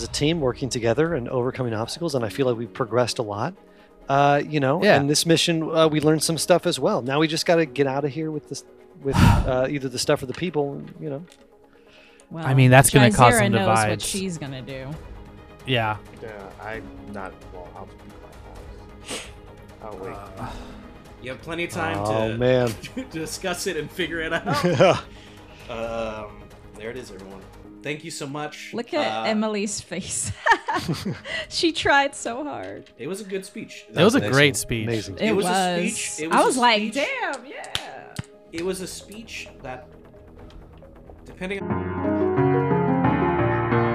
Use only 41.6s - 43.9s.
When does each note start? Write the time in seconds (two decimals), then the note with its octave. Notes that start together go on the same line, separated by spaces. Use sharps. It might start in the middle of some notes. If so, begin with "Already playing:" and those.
Already playing: F#2 F3 G#3 F4
41.70 F#2
41.97 C#4
42.04 G#3 D#4
42.20 F#4
42.37 C#3 F#4
42.54 A#4
42.70 F3 G#4
42.88 C4
43.04 D#2 C#4
43.22 F4
43.39 A#1
43.72 A#2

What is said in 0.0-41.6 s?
a team, working together and overcoming obstacles, and I feel like we've progressed a lot. Uh, you know, Yeah. and this mission, uh, we learned some stuff as well. Now we just got to get out of here with this, with uh, either the stuff or the people. You know, Well, I mean, that's gonna cause Jazeera some knows what she's gonna do. Yeah. Yeah, I'm not. Well, I'll be quiet. I'll wait. You have plenty of time Oh, to, man. to discuss it and figure it out. um, there it is, everyone. Thank you so much. Look at Uh, Emily's face. she tried so hard. It was a good speech. It was a great speech. Amazing. It, was. a speech. It was I was like, speech. damn, yeah. It was a speech that, depending